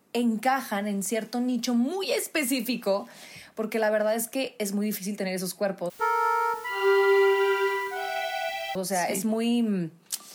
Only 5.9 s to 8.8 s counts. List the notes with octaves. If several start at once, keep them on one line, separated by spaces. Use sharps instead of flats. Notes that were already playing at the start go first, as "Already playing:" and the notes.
A4 A#4
G4 B5 F6
E5 F#5 G5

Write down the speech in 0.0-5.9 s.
encajan en cierto nicho muy específico. Porque la verdad es que es muy difícil tener esos cuerpos.